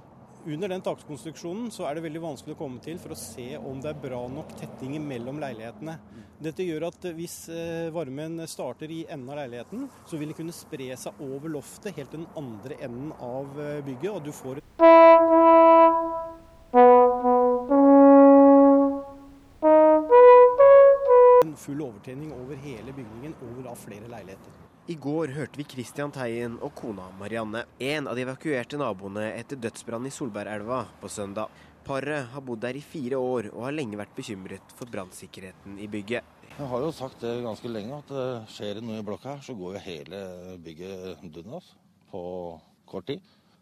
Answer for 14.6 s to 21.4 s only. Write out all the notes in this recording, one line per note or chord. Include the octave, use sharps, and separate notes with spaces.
E4
E4
B3
B3
C#4
D#4
B4
C#5
B4